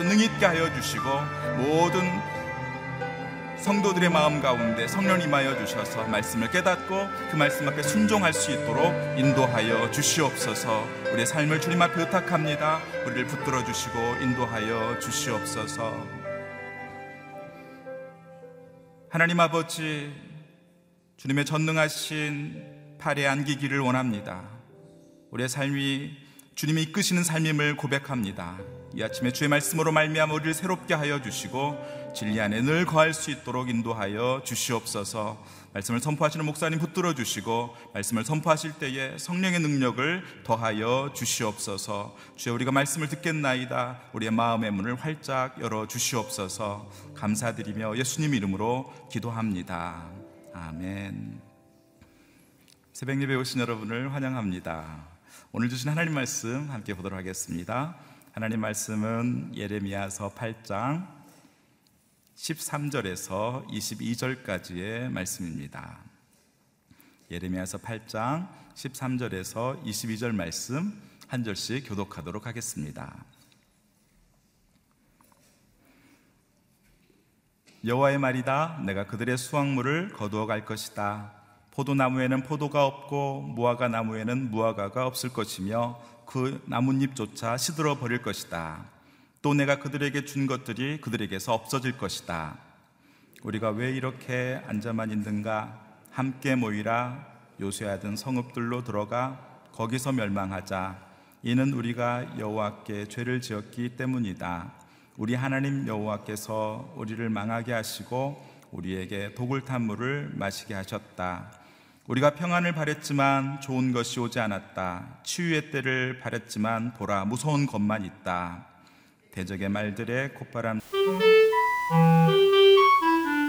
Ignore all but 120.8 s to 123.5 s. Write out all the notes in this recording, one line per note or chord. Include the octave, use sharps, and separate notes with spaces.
G4
F#3
A4
B5
E3
G4
G4
C#6
E4
D4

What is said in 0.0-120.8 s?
능히 있게 하여 주시고 모든 성도들의 마음 가운데 성령 임하여 주셔서 말씀을 깨닫고 그 말씀 앞에 순종할 수 있도록 인도하여 주시옵소서. 우리의 삶을 주님 앞에 의탁합니다. 우리를 붙들어 주시고 인도하여 주시옵소서. 하나님 아버지 주님의 전능하신 팔에 안기기를 원합니다. 우리의 삶이 주님이 이끄시는 삶임을 고백합니다. 이 아침에 주의 말씀으로 말미암아 우리를 새롭게 하여 주시고 진리 안에 늘 거할 수 있도록 인도하여 주시옵소서. 말씀을 선포하시는 목사님 붙들어 주시고 말씀을 선포하실 때에 성령의 능력을 더하여 주시옵소서. 주여 우리가 말씀을 듣겠나이다. 우리의 마음의 문을 활짝 열어 주시옵소서. 감사드리며 예수님 이름으로 기도합니다. 아멘. 새벽 예배 오신 여러분을 환영합니다. 오늘 주신 하나님 말씀 함께 보도록 하겠습니다. 하나님 말씀은 예레미야서 8장 13절에서 22절까지의 말씀입니다. 예레미야서 8장 13절에서 22절 말씀 한 절씩 교독하도록 하겠습니다. 여호와의 말이다 내가 그들의 수확물을 거두어 갈 것이다 포도나무에는 포도가 없고 무화과 나무에는 무화과가 없을 것이며 그 나뭇잎조차 시들어 버릴 것이다. 또 내가 그들에게 준 것들이 그들에게서 없어질 것이다. 우리가 왜 이렇게 앉아만 있는가? 함께 모이라 요새하던 성읍들로 들어가 거기서 멸망하자. 이는 우리가 여호와께 죄를 지었기 때문이다. 우리 하나님 여호와께서 우리를 망하게 하시고 우리에게 독을 탄 물을 마시게 하셨다. 우리가 평안을 바랬지만 좋은 것이 오지 않았다. 치유의 때를 바랬지만 보라 무서운 것만 있다. 대적의 말들의 콧바람